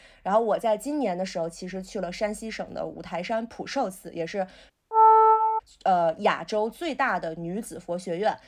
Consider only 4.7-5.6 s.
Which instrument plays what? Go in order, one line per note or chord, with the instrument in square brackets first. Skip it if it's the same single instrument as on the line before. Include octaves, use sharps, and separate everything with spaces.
[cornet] A4